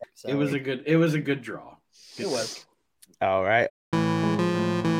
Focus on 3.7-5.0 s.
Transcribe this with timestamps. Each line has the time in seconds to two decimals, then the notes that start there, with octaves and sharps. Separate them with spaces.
3.93 A2 E3
4.23 G#3
4.39 F3
4.54 A2
4.84 A2 E3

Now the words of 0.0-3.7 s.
I it was a good it was a good draw. It was. All right.